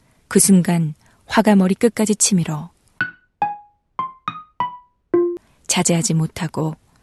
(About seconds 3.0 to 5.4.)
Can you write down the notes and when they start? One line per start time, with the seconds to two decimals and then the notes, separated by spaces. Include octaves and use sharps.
3.01 F#6
3.42 G#5
3.99 C6
4.28 D#6
4.60 B5
5.14 F4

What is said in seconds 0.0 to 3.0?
그 순간 화가 머리 끝까지 치밀어